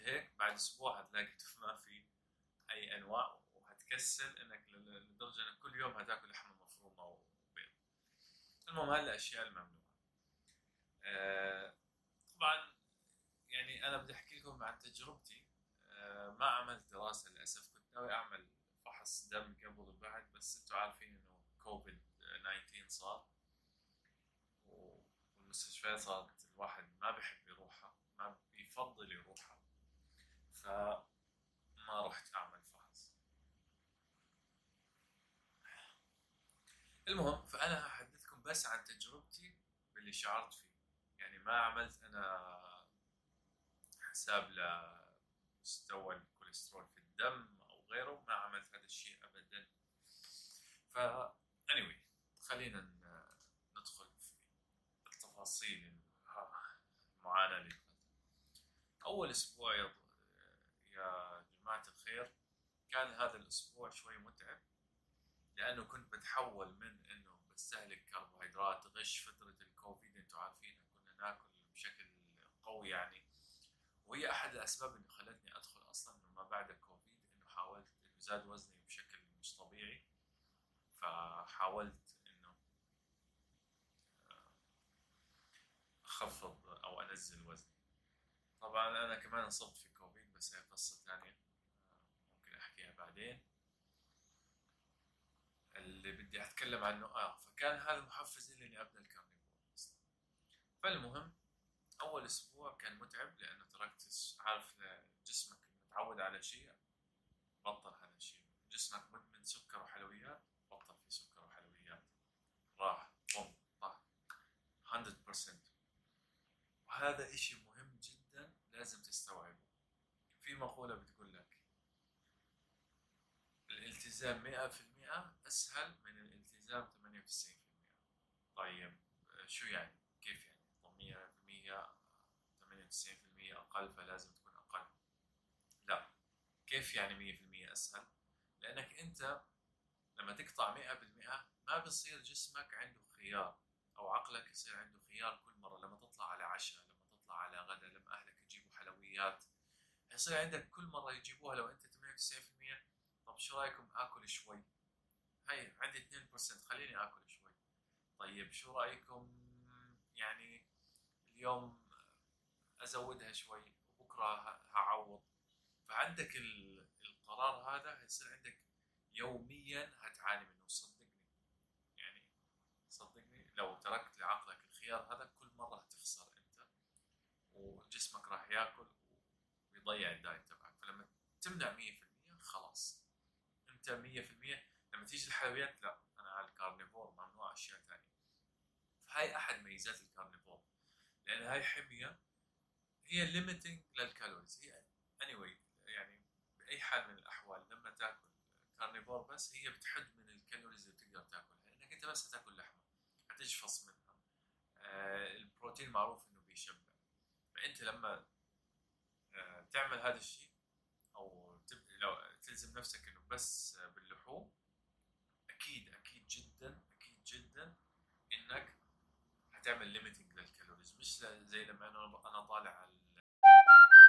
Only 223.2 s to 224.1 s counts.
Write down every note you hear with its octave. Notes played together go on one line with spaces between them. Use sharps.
G5
F6
G6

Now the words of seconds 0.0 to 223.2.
هيك بعد أسبوع هتلاقي ما في أي أنواع وهتكسل إنك لدرجة إنك كل يوم هتاكل لحمة مفرومة المهم هاي الأشياء الممنوعة. آه طبعا يعني أنا بدي أحكي لكم عن تجربتي. آه ما عملت دراسة للأسف. كنت ناوي أعمل فحص دم قبل وبعد بس أنتم عارفين إنه كوفيد 19 صار. والمستشفيات صارت الواحد ما بحب يروحها ما بيفضل يروحها. فما رحت أعمل فحص. المهم فأنا هحدثكم بس عن تجربتي باللي شعرت فيه. يعني ما عملت أنا حساب لمستوى الكوليسترول في الدم أو غيره ما عملت هذا الشيء ابدا. ف anyway خلينا ندخل في التفاصيل المعاناة اللي أول أسبوع يا يا جماعة الخير كان هذا الأسبوع شوي متعب لأنه كنت بتحول من إنه بستهلك كربوهيدرات غش فترة الكوفيد أنتم عارفين كنا ناكل بشكل قوي يعني. وهي أحد الأسباب اللي خلتني أدخل أصلا ما بعد الكوفيد إنه حاولت إنه زاد وزني بشكل مش طبيعي. فحاولت إنه أخفض أو أنزل وزني. طبعا أنا كمان انصبت في كوفيد بس هي قصة ثانية ممكن أحكيها بعدين. اللي بدي أتكلم عنه. آه فكان هذا محفز لي اني ابدا الكارنيفور فالمهم أول أسبوع كان متعب لأنه تركت عارف جسمك متعود على شيء بطل هذا الشيء. جسمك مدمن سكر وحلويات بطل في سكر وحلويات. راح بوم طاح. 100% وهذا إشي مهم جدا لازم تستوعبه. في مقولة بتقول لك الالتزام 100% أسهل من الالتزام 98% طيب شو يعني؟ كيف يعني؟ طب 100% 98% أقل فلازم تكون أقل لا كيف يعني 100% أسهل؟ لأنك أنت لما تقطع 100% ما بصير جسمك عنده خيار أو عقلك يصير عنده خيار كل مرة لما تطلع على عشاء لما تطلع على غدا لما أهلك يجيبوا حلويات يصير عندك كل مرة يجيبوها لو أنت 98% طب شو رأيكم آكل شوي؟ هاي عندي 2% خليني آكل شوي. طيب شو رأيكم يعني اليوم أزودها شوي وبكرة هعوض؟ فعندك القرار هذا هيصير عندك يوميا هتعاني منه. صدقني. يعني صدقني لو تركت لعقلك الخيار هذا كل مرة هتخسر أنت وجسمك راح ياكل ويضيع ال diet تبعك. فلما تمنع 100% خلاص. انت 100% لما تيجي الحلويات لا أنا على ال carnivore ممنوع أشياء ثانية. فهاي أحد ميزات ال carnivore لأن هاي حمية هي limiting لل calories هي anyway يعني بأي حال من الأحوال لما تأكل carnivore بس هي بتحد من ال calories اللي بتقدر تأكلها. لأنك أنت بس هتاكل لحمة هتجفص منها. آه البروتين معروف إنه بيشبع. فأنت لما آه تعمل هذا الشيء أو لو تلزم نفسك إنه بس باللحوم أكيد أكيد جدا أكيد جدا إنك هتعمل limiting لل calories. مش زي لما أنا أنا طالع